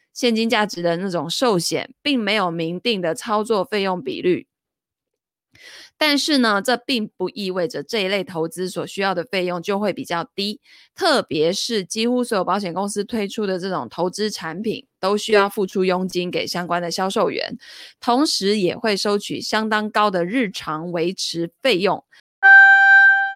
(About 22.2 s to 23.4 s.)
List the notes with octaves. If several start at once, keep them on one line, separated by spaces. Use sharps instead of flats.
G5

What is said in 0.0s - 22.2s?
现金价值的那种寿险，并没有明定的操作费用比率。但是呢，这并不意味着这一类投资所需要的费用就会比较低，特别是几乎所有保险公司推出的这种投资产品，都需要付出佣金给相关的销售员，同时也会收取相当高的日常维持费用。